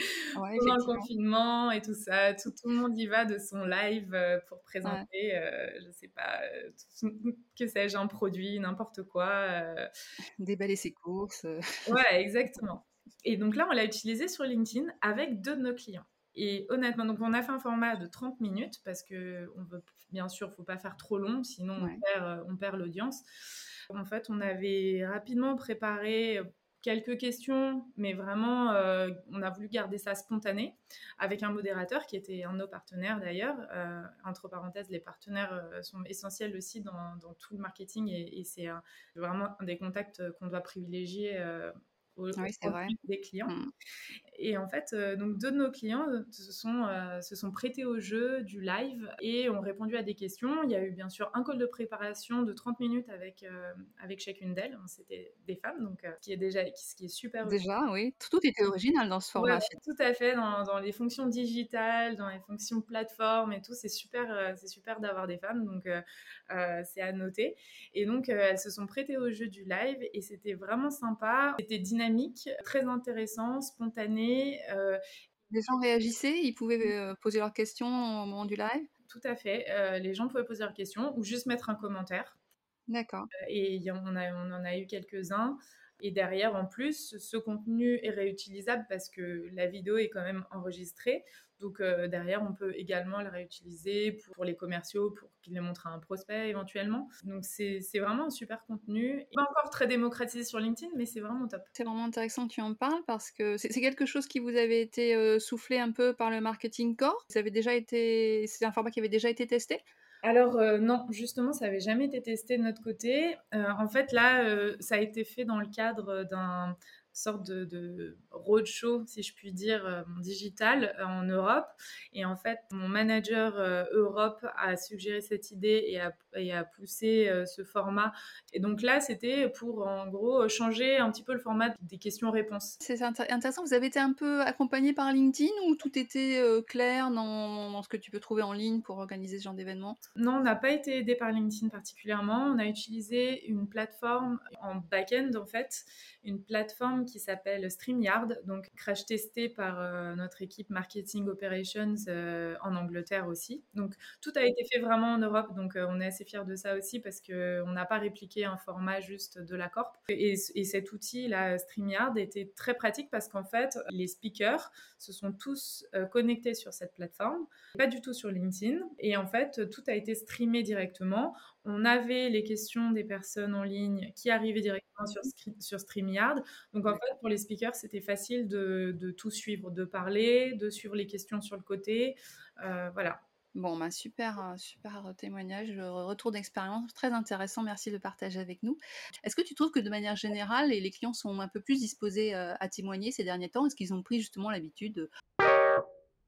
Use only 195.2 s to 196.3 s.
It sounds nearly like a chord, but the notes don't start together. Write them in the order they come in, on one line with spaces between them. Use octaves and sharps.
G4 A#4 D#5 C#5